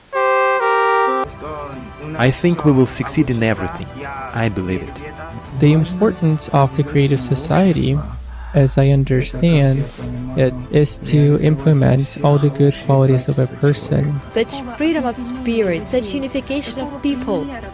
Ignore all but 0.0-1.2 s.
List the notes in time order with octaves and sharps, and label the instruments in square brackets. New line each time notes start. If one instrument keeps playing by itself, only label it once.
[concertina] G4 [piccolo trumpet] C5
[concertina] G4 [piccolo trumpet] A#4
[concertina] C4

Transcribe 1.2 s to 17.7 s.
I think we will succeed in everything. I believe it. The importance of the creative society, as I understand, it is to implement all the good qualities of a person. Such freedom of spirit, such unification of people,